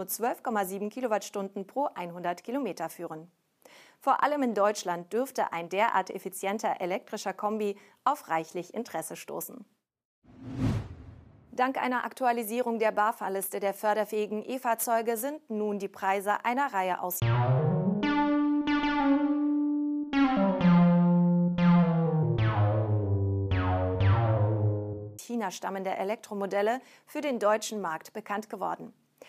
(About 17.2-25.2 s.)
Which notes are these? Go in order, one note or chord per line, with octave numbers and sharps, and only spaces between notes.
A#2
B2
C3
D#3
F#3
G#3
D4
D4
D4
C#4
D4
C#4
C4
G3
F#3
F3
F3
E3
D#3
A#2
A2
G#2
A2
G#2
G2
F#2
G2
A#2
A2
G#2
A2
G#2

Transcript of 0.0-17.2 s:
12,7 Kilowattstunden pro 100 Kilometer führen. Vor allem in Deutschland dürfte ein derart effizienter elektrischer Kombi auf reichlich Interesse stoßen. Dank einer Aktualisierung der BAFA-Liste der förderfähigen E-Fahrzeuge sind nun die Preise einer Reihe aus